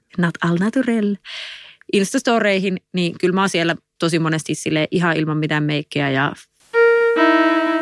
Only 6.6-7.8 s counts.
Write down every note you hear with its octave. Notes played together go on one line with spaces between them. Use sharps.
A#4
D#4 E4